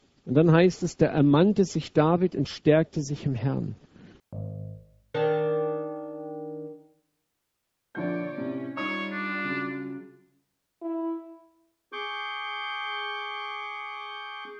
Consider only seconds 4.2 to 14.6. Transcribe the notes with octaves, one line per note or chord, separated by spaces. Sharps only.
G#1
D#3 D4 A#4
A#1 D3 C#5 D5 G6
A2 C3 C#4
G3 D#4 F4 C#5 D#6
D4
C#3 F#3
E4
G#4 C#6 D6 G6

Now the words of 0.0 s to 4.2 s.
Und dann heißt es, der ermannte sich David und stärkte sich im Herrn.